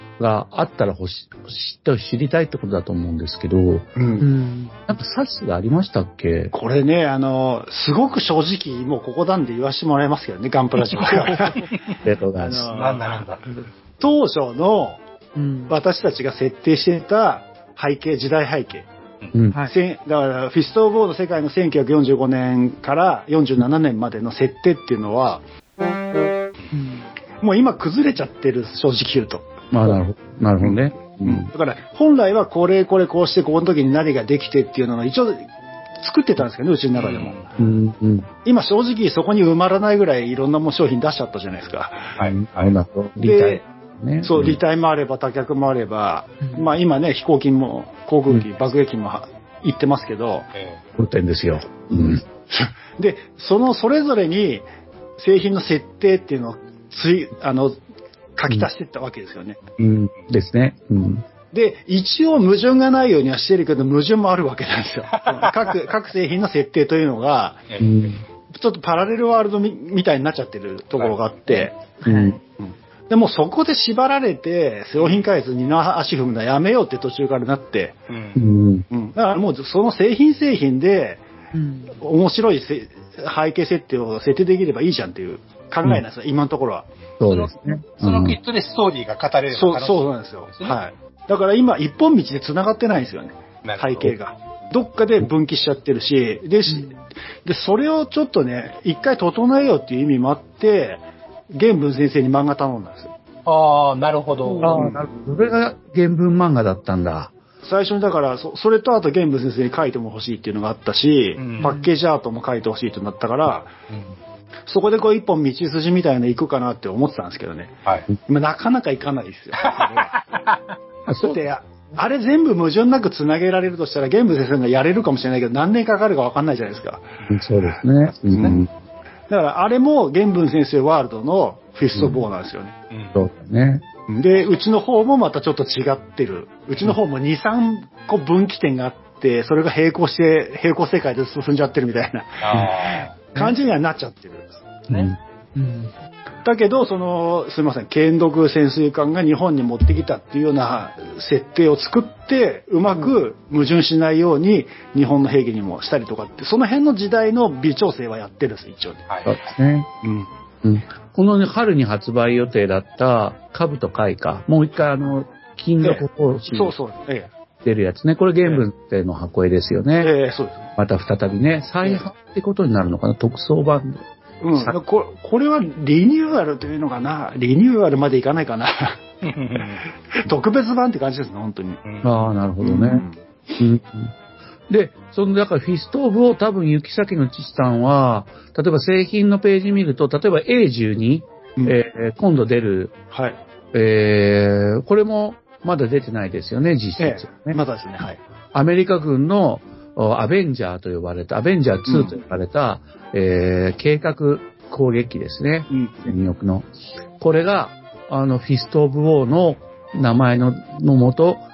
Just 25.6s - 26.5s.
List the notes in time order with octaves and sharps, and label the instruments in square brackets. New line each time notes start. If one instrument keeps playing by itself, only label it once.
[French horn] F3 [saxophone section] G3
[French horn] D#3 [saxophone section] G3